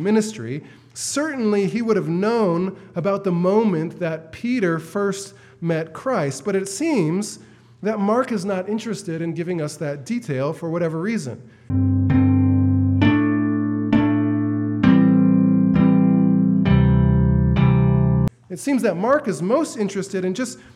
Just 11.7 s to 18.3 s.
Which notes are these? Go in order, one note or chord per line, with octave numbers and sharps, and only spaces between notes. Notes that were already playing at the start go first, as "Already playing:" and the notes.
Already playing: G2 D3 C4
G2 D3 C4
A2 A3 D4
A2 A3 D4
A2 E3 G3 C4
A2 E3 G3 C4
D2 C3 E3 G3
D2 C3 E3 G3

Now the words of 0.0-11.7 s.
ministry. Certainly, he would have known about the moment that Peter first met Christ, but it seems that Mark is not interested in giving us that detail for whatever reason.